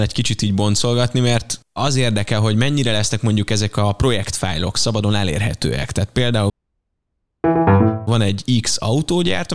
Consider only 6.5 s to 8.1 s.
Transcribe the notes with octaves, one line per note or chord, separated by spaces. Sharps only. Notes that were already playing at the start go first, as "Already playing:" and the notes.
E3
E3
G2
A2